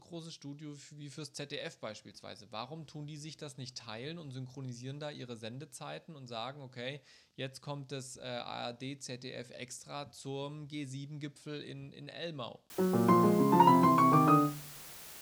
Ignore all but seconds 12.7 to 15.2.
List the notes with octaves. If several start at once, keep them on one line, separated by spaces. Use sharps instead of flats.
F#3
A#2
F3 C6
G#3
C#3
F3 A5
A#5
C3 B5
E3 C6
C3 C#6
D#3 D6
D3 D#6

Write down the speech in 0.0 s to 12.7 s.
großes Studio wie fürs ZDF beispielsweise? Warum tun die sich das nicht teilen und synchronisieren da ihre Sendezeiten und sagen, okay, jetzt kommt das äh, ARD, ZDF extra zum G7-Gipfel in, in Elmau,